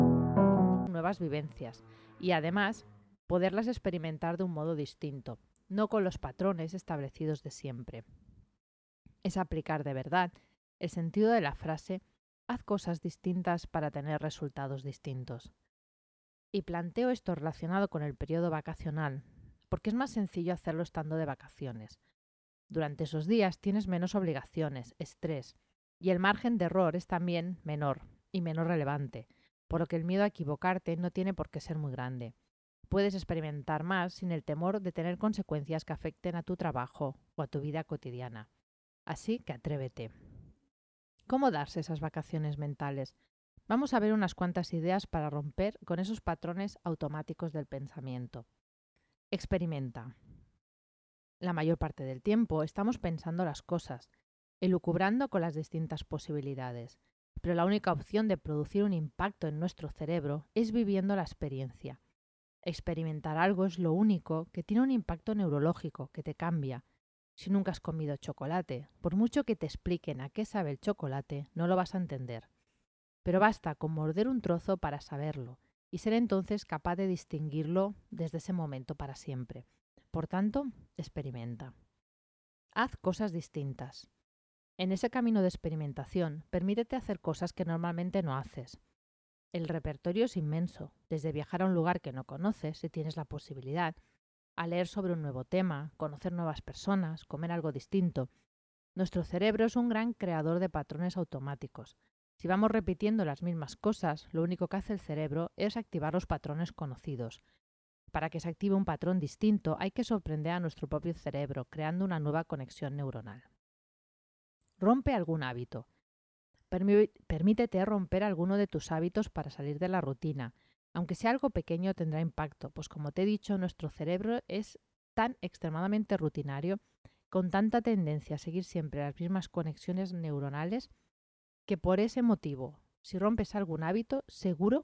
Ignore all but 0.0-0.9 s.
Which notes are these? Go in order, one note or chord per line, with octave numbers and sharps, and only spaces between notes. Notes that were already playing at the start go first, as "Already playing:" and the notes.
Already playing: E2 B2
G3
F#3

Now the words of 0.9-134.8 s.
nuevas vivencias y además poderlas experimentar de un modo distinto, no con los patrones establecidos de siempre. Es aplicar de verdad el sentido de la frase haz cosas distintas para tener resultados distintos. Y planteo esto relacionado con el periodo vacacional, porque es más sencillo hacerlo estando de vacaciones. Durante esos días tienes menos obligaciones, estrés, y el margen de error es también menor y menos relevante, por lo que el miedo a equivocarte no tiene por qué ser muy grande puedes experimentar más sin el temor de tener consecuencias que afecten a tu trabajo o a tu vida cotidiana. Así que atrévete. ¿Cómo darse esas vacaciones mentales? Vamos a ver unas cuantas ideas para romper con esos patrones automáticos del pensamiento. Experimenta. La mayor parte del tiempo estamos pensando las cosas, elucubrando con las distintas posibilidades, pero la única opción de producir un impacto en nuestro cerebro es viviendo la experiencia, Experimentar algo es lo único que tiene un impacto neurológico, que te cambia. Si nunca has comido chocolate, por mucho que te expliquen a qué sabe el chocolate, no lo vas a entender. Pero basta con morder un trozo para saberlo, y ser entonces capaz de distinguirlo desde ese momento para siempre. Por tanto, experimenta. Haz cosas distintas. En ese camino de experimentación, permítete hacer cosas que normalmente no haces. El repertorio es inmenso, desde viajar a un lugar que no conoces, si tienes la posibilidad, a leer sobre un nuevo tema, conocer nuevas personas, comer algo distinto. Nuestro cerebro es un gran creador de patrones automáticos. Si vamos repitiendo las mismas cosas, lo único que hace el cerebro es activar los patrones conocidos. Para que se active un patrón distinto hay que sorprender a nuestro propio cerebro, creando una nueva conexión neuronal. Rompe algún hábito. Permítete romper alguno de tus hábitos para salir de la rutina. Aunque sea algo pequeño tendrá impacto, pues como te he dicho, nuestro cerebro es tan extremadamente rutinario, con tanta tendencia a seguir siempre las mismas conexiones neuronales, que por ese motivo, si rompes algún hábito, seguro